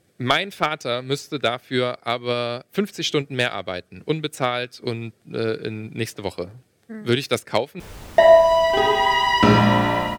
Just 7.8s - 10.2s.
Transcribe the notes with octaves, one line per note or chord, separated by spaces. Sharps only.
E5 B5
G4 G#4
A#1 G#3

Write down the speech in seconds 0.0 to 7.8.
mein Vater müsste dafür aber 50 Stunden mehr arbeiten, unbezahlt und äh, in nächste Woche. Hm. Würde ich das kaufen?